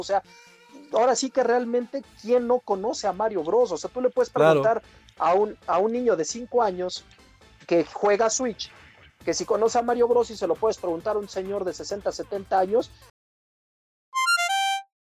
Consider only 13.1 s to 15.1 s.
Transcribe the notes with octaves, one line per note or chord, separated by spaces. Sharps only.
C6
F6
F5
G5